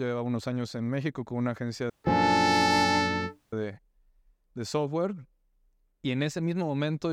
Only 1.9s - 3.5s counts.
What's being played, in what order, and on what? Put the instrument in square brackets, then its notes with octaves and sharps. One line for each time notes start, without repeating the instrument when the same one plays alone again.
[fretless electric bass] F#2 A#2 F3 [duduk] D4 [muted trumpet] A4 [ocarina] G#5